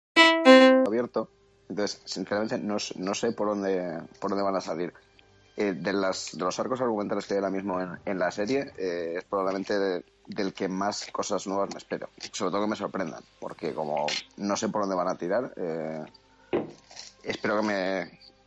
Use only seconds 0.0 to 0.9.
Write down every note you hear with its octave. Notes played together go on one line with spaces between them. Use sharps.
E4
C4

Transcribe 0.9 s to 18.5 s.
abierto. Entonces, sinceramente, no, no sé por dónde, por dónde van a salir. Eh, de, las, de los arcos argumentales que hay ahora mismo en, en la serie, eh, es probablemente de- del que más cosas nuevas me espero. Sobre todo que me sorprendan, porque como no sé por dónde van a tirar, eh, espero que me,